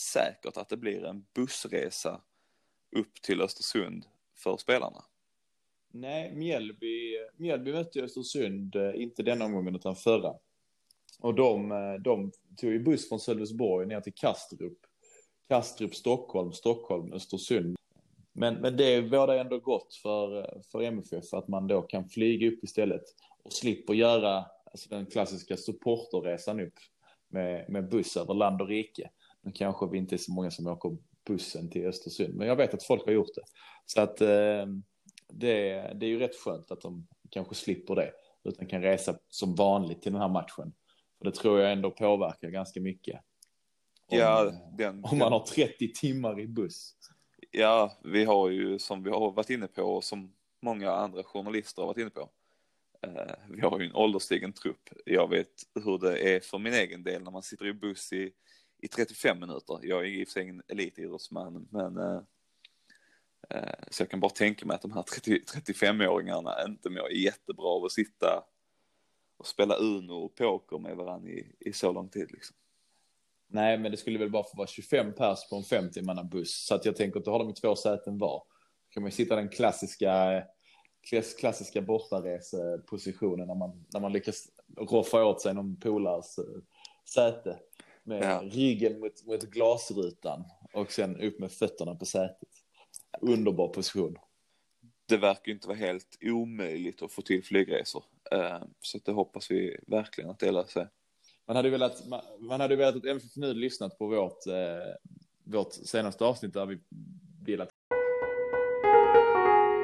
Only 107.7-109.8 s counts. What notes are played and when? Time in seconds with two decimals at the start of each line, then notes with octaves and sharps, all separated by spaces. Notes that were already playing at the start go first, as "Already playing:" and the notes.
107.91 B4
108.22 B4
108.53 B4
108.84 G#4
108.93 A#4
109.03 G#4
109.14 A#4
109.35 F#4
109.45 G#4